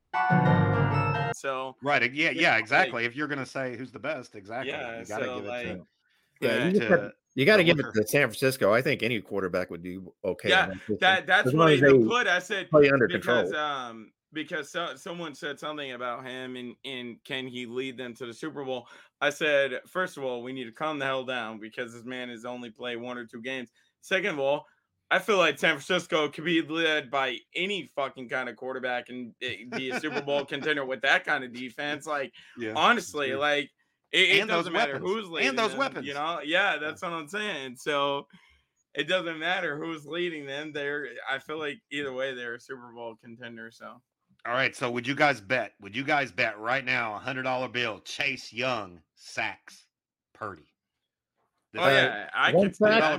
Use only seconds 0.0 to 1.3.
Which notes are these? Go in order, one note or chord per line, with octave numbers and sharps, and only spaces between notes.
F#5 A5 B5 C#6 D6
B2 D3 F3 B3 C#4
G#1 B3 C5 F5 D6 A#6
C#3 A#3 D4 D6
A4 D#6 E6
A#4 F5 A#5 G6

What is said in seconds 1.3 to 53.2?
So right, yeah, yeah, exactly. Like, if you're gonna say who's the best, exactly, yeah, you gotta so give it like, to. Yeah, you, to, you got to give it to San Francisco. I think any quarterback would do okay. Yeah, that that's what I put. I said play under because, control. Um, because so, someone said something about him and, and can he lead them to the Super Bowl? I said, first of all, we need to calm the hell down because this man has only played one or two games. Second of all, I feel like San Francisco could be led by any fucking kind of quarterback and eh, be a Super Bowl contender with that kind of defense. Like, yeah, honestly, like it, it doesn't matter weapons. who's leading and those them, weapons. You know, yeah, that's what I'm saying. So it doesn't matter who's leading them. They're I feel like either way they're a Super Bowl contender. So. All right. So would you guys bet? Would you guys bet right now a hundred dollar bill? Chase Young sacks Purdy. oh yeah, uh, I could. Sack?